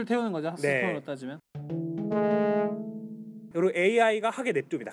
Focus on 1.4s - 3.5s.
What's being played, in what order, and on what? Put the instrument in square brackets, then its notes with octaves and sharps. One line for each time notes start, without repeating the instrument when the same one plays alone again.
[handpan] D3
E3
G#3
[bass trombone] G#3 [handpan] A3
[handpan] A3